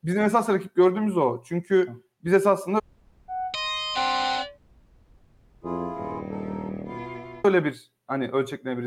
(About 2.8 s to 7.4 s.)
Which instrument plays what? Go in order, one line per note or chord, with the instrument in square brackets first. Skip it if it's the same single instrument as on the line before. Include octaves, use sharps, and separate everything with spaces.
[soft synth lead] F#5
[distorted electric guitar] D#5 [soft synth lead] C6
[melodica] C4 F#5 [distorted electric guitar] D4 G4
[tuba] F2 [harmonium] E4 F4 G#4
[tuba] D#1 [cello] G2 G3
[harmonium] D#4 A4
[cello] B2 F4 [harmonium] E4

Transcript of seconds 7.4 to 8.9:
öyle bir hani ölçeklenebilir